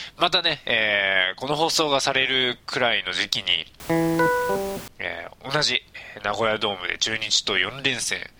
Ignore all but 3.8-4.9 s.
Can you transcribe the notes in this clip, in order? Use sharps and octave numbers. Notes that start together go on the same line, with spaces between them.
E3
B4
G3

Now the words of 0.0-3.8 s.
またね、えこの放送がされるくらいの時期に、